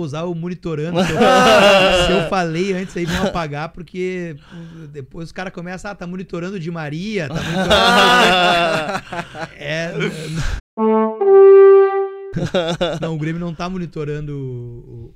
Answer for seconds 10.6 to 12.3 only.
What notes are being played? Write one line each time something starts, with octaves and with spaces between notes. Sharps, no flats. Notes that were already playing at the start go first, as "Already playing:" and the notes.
A3
G4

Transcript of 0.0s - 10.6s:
usar é o monitorando. Se eu, se eu falei antes aí, vão apagar, porque depois os caras começam, ah, tá monitorando de Maria, tá monitorando. é,